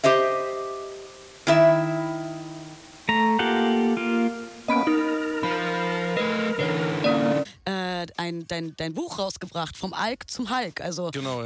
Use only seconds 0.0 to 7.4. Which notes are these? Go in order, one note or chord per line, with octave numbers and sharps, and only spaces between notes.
G4 C5 D#5 E5
D#3 E4 E5
A3 A#5
A#3 F4 G4 A4 F#5
A#3 F4
A#3 B3 C#4 D#5 B5 D7
D#4 A#4
F3 B5
A3 B4 D#5
D3 E3 B4 C#5
A#3 C#4 D5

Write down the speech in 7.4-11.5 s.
äh, ein, dein, dein Buch rausgebracht, vom Alk zum Hulk. Also Genau, ja.